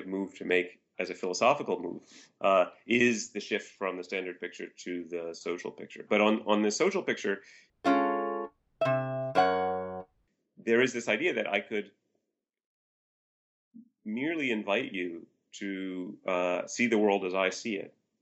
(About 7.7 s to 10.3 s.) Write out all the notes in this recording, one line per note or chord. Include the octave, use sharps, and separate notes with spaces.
G#3 C#4 F4 A4
C3 E5
F#2 A#4 C#5 F#5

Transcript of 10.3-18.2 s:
there is this idea that I could merely invite you to uh, see the world as I see it